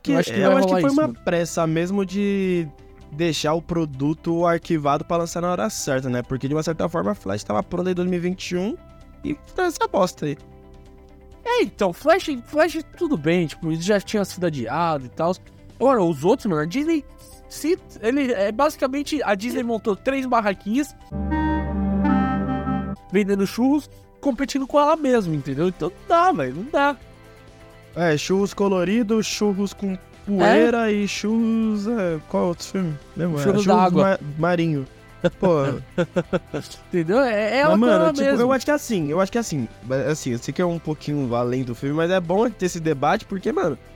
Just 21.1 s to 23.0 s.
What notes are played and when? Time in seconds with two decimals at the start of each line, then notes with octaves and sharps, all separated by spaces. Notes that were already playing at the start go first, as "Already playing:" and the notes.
Already playing: D2 D3 G3
21.30 D#4
22.04 D4
22.08 C4
22.46 C4
22.66 C4